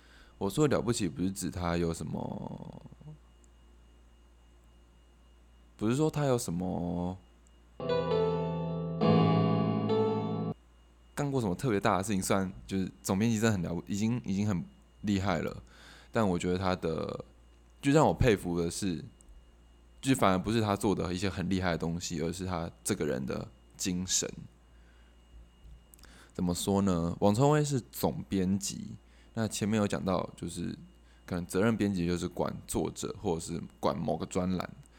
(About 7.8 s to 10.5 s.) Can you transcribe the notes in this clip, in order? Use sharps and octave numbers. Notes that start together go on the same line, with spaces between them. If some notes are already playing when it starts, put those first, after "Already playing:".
Already playing: E2 C3 E3
B4
A4
A1 G#2 E3
A4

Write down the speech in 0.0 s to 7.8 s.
我说了不起，不是指他有什么，不是说他有什么。